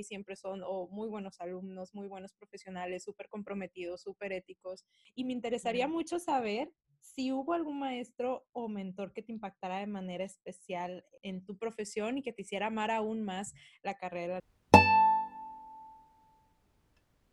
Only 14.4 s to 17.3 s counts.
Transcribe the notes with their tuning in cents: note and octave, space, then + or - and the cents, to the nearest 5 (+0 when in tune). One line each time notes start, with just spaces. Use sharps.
A5 +0